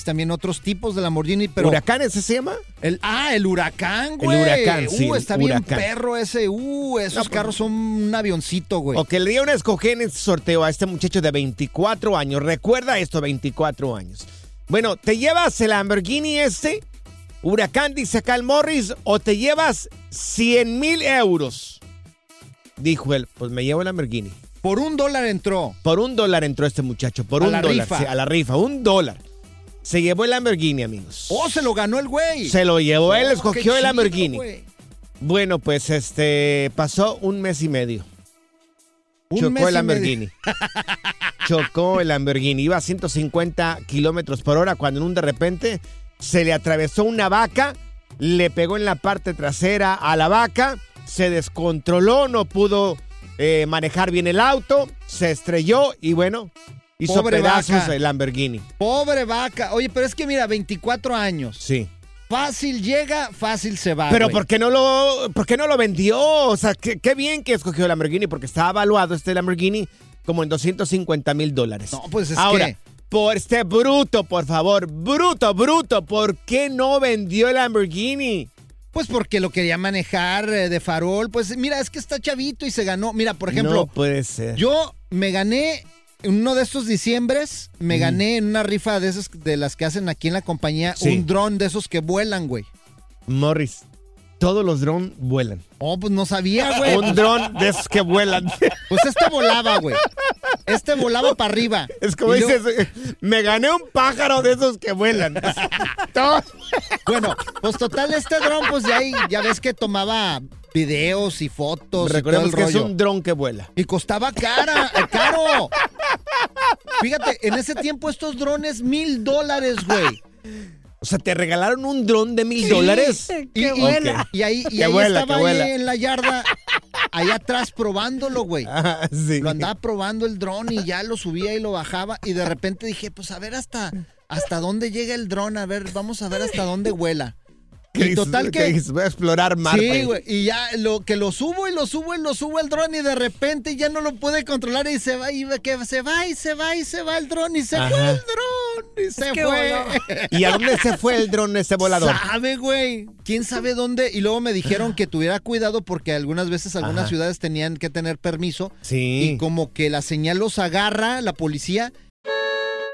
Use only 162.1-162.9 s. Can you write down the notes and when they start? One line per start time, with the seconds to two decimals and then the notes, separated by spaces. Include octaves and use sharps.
162.26 A4 C#5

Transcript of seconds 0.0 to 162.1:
también otros tipos de Lamborghini, pero... ¿Huracán ese se llama? El, ah, el Huracán, güey. El Huracán, sí. Uh, está bien perro ese. Uh, esos pues, carros son un avioncito, güey. O que le dieron a escoger en este sorteo a este muchacho de 24 años. Recuerda esto, 24 años. Bueno, ¿te llevas el Lamborghini este? Huracán, dice acá el Morris, o te llevas 100 mil euros. Dijo él, pues me llevo el Lamborghini. Por un dólar entró. Por un dólar entró este muchacho, por A un la dólar. rifa. sí, a la rifa, un dólar. Se llevó el Lamborghini, amigos. Oh, se lo ganó el güey. Se lo llevó él, Oh, escogió el Lamborghini. Bueno, pues este pasó un mes y medio. Un Chocó el Lamborghini. Chocó el Lamborghini. Iba a 150 kilómetros por hora cuando en un de repente se le atravesó una vaca, le pegó en la parte trasera a la vaca, se descontroló, no pudo eh, manejar bien el auto, se estrelló y bueno, hizo Pobre pedazos vaca. el Lamborghini. Pobre vaca. Oye, pero es que mira, 24 años. Sí. Fácil llega, fácil se va. Pero güey. ¿por qué no lo, por qué no lo vendió? O sea, qué, qué bien que escogió el Lamborghini, porque está evaluado este Lamborghini como en 250 mil dólares. No, pues es Ahora, que- por este bruto, por favor, bruto, bruto, ¿por qué no vendió el Lamborghini? Pues porque lo quería manejar eh, de farol. Pues mira, es que está chavito y se ganó. Mira, por ejemplo, no puede ser. yo me gané en uno de estos diciembres, me gané en una rifa de esas de las que hacen aquí en la compañía, Sí. un dron de esos que vuelan, güey. Morris, todos los drones vuelan. Oh, pues no sabía, güey. Un dron de esos que vuelan. Pues este volaba, güey. Este volaba para arriba. Es como dices, me gané un pájaro de esos que vuelan. Bueno, pues total, este dron, pues ya, ahí- ya ves que tomaba videos y fotos. Recordemos y todo que es un dron que vuela. Y costaba cara, eh, caro. Fíjate, en ese tiempo estos drones, mil dólares, güey. O sea, ¿te regalaron un dron de mil dólares? Vuela. y ahí, y ahí vuela, estaba ahí en la yarda, ahí atrás probándolo, güey. Ah, sí. Lo andaba probando el dron y ya lo subía y lo bajaba. Y de repente dije, pues a ver hasta, hasta dónde llega el dron. A ver, vamos a ver hasta dónde vuela. ¿Qué Y total ¿Qué que... Voy a explorar Marte. Sí, güey. Y ya lo que lo subo y lo subo y lo subo el dron y de repente ya no lo puede controlar y se va y que se va y se va y se va el dron y se Ajá. fue el dron y se que fue. voló. ¿Y a dónde se fue el dron ese volador? Sabe, güey. ¿Quién sabe dónde? Y luego me dijeron que tuviera cuidado porque algunas veces algunas Ajá. ciudades tenían que tener permiso. Sí. Y como que la señal los agarra la policía